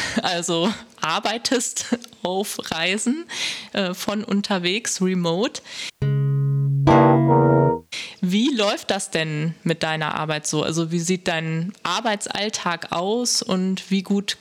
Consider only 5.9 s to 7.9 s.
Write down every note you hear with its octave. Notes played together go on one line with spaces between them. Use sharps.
C#3 G#3
G2 D#3 A#3 E4
E2 A#4